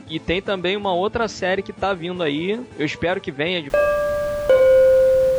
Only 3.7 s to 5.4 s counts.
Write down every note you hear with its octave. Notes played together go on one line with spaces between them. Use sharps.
D5
C5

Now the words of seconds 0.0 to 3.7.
E tem também uma outra série que tá vindo aí, eu espero que venha de